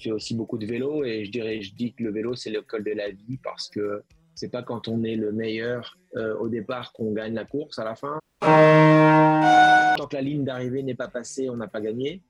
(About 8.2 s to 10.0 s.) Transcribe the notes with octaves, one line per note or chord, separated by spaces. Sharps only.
D#3
F#5